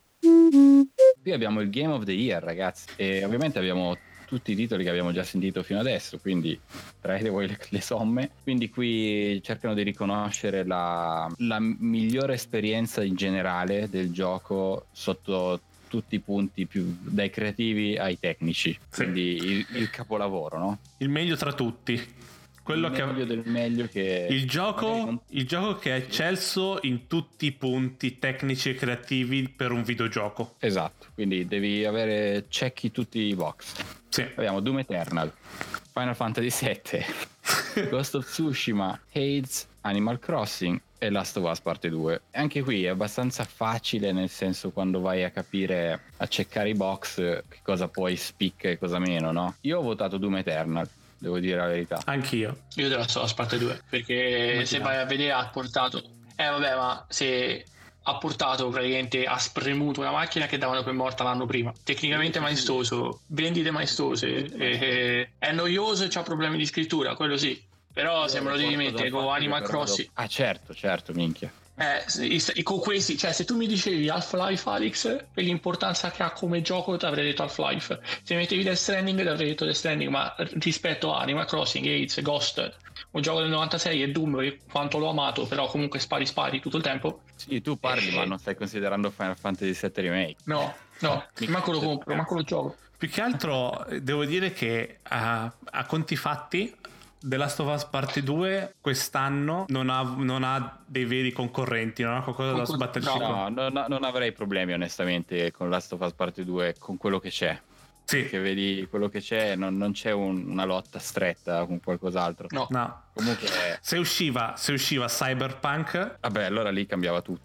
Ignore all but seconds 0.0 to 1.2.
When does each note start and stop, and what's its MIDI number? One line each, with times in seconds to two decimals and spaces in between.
0.23 0.48 64
0.52 0.81 61
0.99 1.09 72